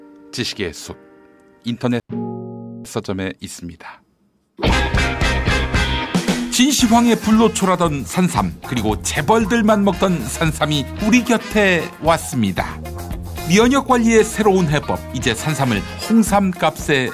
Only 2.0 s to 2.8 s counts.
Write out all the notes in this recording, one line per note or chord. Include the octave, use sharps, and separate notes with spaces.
A#2 F#3 A#3 G#4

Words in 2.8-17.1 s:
서점에 있습니다. 진시황의 불로 초라던 산삼 그리고 재벌들만 먹던 산삼이 우리 곁에 왔습니다. 면역 관리의 새로운 해법 이제 산삼을 홍삼 값에